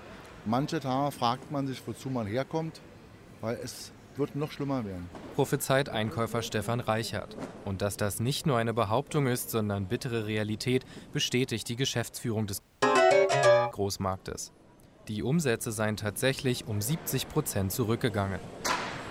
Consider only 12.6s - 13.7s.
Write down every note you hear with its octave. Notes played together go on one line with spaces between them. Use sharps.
C4 D4 G#4
F#4 E5 F#5
D#3 G3 C#4
C#3 B3 D#5 F5
B2 D5 G#5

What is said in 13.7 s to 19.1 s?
Großmarktes. Die Umsätze seien tatsächlich um 70 Prozent zurückgegangen.